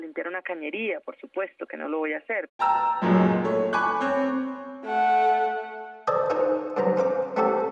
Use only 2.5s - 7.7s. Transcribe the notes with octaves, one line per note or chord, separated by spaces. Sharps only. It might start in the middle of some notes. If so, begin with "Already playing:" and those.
G5 A5 A#5 E6
C#2 F#2 A#2 F#3 G#3 A#3
A3 C#5
G#5 B5 C#6 D6 F#6
C4 C#5
A3 F#5
G#4 A4 C5 D5 D#5 G#5
D#4 F4 G#4 A#4 C5 C#5
G2 C#3 F#3 C5 A#5
C#4 C5 F5 D6
A3 C4 C#4 F#4 G4 A4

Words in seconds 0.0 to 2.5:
limpiar una cañería, por supuesto que no lo voy a hacer,